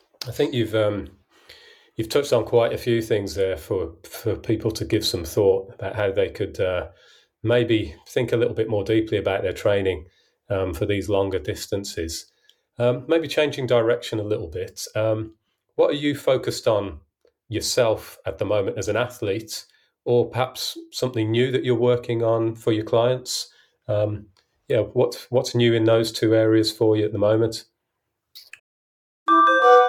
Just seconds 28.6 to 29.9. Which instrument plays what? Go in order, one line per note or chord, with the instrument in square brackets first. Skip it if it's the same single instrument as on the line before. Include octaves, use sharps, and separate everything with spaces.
[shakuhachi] E4 [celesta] D6 [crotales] G6
[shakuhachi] C5 [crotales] G6
[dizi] B4 [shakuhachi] F#5 [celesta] D6